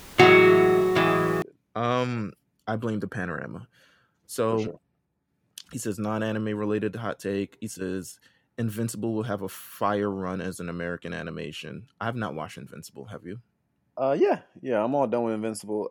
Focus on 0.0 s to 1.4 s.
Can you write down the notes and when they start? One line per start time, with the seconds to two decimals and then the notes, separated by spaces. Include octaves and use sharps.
0.18 A2 E3 F#3 G#3 F#4
0.95 A2 E3 G#3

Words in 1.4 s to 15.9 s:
Um, I blame the panorama. So sure. he says non-anime related hot take. He says Invincible will have a fire run as an American animation. I have not watched Invincible. Have you? Uh, yeah, yeah, I'm all done with Invincible.